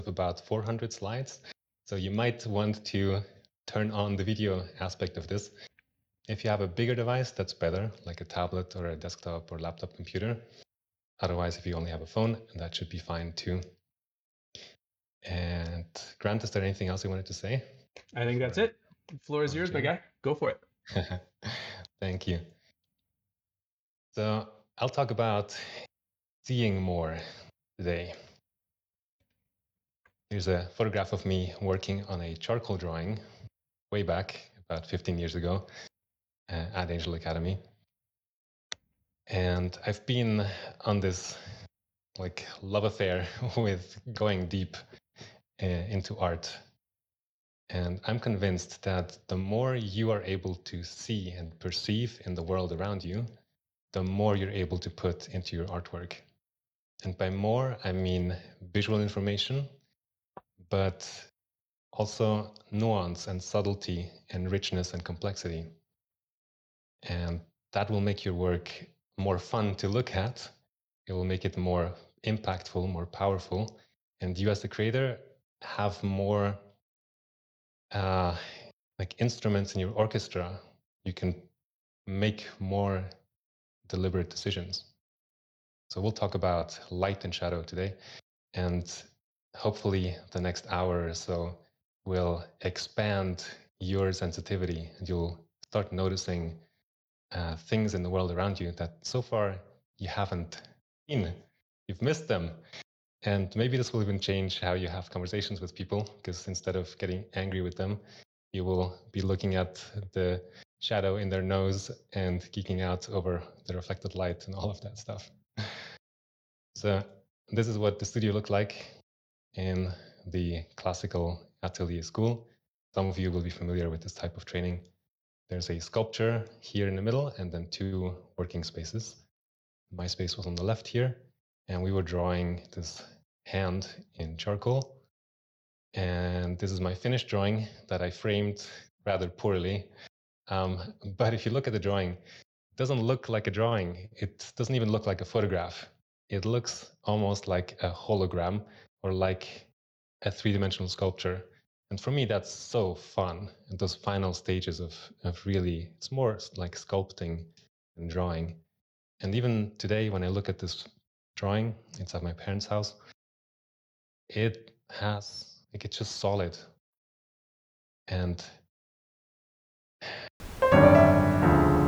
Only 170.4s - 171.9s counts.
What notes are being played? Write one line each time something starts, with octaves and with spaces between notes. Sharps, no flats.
C5
G#1 F#2 D3 G3 C#5
D5
E5
E1 D2 C#3 F3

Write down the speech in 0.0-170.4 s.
of about 400 slides. So you might want to turn on the video aspect of this. If you have a bigger device, that's better, like a tablet or a desktop or laptop computer. Otherwise, if you only have a phone, that should be fine too. And Grant, is there anything else you wanted to say? I think that's it. The floor is yours, my guy. Go for it. Thank you. So I'll talk about seeing more today. Here's a photograph of me working on a charcoal drawing way back about 15 years ago uh, at Angel Academy. And I've been on this like love affair with going deep uh, into art. And I'm convinced that the more you are able to see and perceive in the world around you, the more you're able to put into your artwork. And by more, I mean visual information, but also nuance and subtlety and richness and complexity. And that will make your work more fun to look at. It will make it more impactful, more powerful. And you, as the creator, have more uh, like instruments in your orchestra. You can make more deliberate decisions. So we'll talk about light and shadow today. And hopefully, the next hour or so will expand your sensitivity and you'll start noticing uh, things in the world around you that so far you haven't seen. You've missed them. And maybe this will even change how you have conversations with people because instead of getting angry with them, you will be looking at the shadow in their nose and geeking out over the reflected light and all of that stuff. so this is what the studio looked like in the classical atelier school. Some of you will be familiar with this type of training. There's a sculpture here in the middle and then two working spaces. My space was on the left here, and we were drawing this hand in charcoal. And this is my finished drawing that I framed rather poorly um, but if you look at the drawing, it doesn't look like a drawing. It doesn't even look like a photograph. It looks almost like a hologram or like a three dimensional sculpture. And for me, that's so fun. And those final stages of, of really, it's more like sculpting and drawing. And even today, when I look at this drawing, it's at my parents' house, it has, like, it's just solid. And